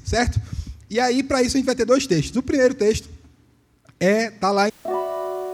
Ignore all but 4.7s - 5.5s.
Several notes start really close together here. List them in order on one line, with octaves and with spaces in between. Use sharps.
E5 F#4 D5 B5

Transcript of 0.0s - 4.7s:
certo? E aí, para isso, a gente vai ter dois textos. O primeiro texto é tá lá